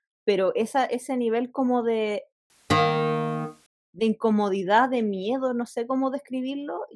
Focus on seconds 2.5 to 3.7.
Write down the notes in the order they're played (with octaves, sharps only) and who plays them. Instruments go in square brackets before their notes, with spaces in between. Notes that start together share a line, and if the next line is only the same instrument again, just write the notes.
[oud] D#3 A#3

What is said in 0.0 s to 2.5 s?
pero esa, ese nivel como de,